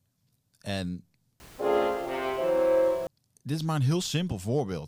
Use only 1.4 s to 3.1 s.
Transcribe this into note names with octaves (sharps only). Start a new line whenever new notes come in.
C#3 A3 C4 F4 G#4 D5
C3
E3 F#3 E4 C5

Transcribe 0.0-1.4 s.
En